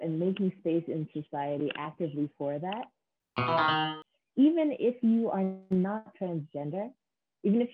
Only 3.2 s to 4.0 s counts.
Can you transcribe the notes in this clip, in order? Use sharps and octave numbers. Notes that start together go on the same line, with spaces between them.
B2
E3
D#3
D#3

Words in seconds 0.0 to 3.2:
and making space in society actively for that,